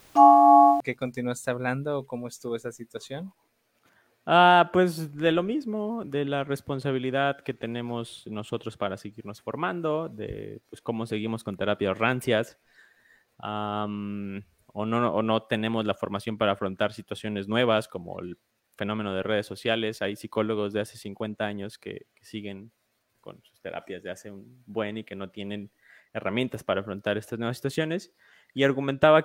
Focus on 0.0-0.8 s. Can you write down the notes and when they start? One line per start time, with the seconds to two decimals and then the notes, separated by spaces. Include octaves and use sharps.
0.15 D4 F5 G#5 C#6